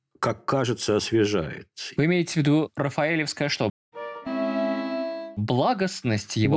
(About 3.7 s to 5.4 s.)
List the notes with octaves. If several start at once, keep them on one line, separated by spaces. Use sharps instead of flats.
A#4 D5
G#3 C4 C#4 E4 E5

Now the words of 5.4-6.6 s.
Благостность его?